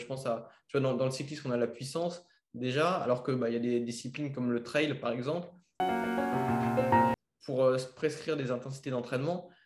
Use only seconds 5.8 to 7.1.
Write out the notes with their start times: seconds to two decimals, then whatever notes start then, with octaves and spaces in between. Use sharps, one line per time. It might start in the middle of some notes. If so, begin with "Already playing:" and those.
Already playing: F#3 C#4 F4 F#5
5.89 A#3
6.04 A#3
6.18 C#4
6.33 C3
6.48 A#2
6.62 A#2
6.77 C4
6.92 A#2 A#5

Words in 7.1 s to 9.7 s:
pour euh, prescrire des intensités d'entraînement,